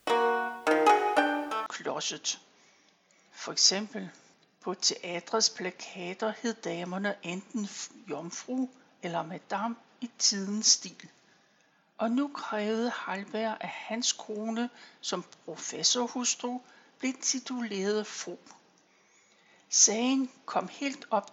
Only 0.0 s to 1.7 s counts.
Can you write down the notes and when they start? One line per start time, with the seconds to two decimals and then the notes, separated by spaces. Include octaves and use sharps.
0.07 A#3 F#4
0.67 D#3 F3
0.86 F#4 G#4
1.17 D4 G5
1.51 A3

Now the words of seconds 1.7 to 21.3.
klodset. For eksempel på teatrets plakater hed damerne enten jomfru eller madame i tidens stil. Og nu krævede Halberg, at hans kone som professorhustru blev tituleret fru. Sagen kom helt op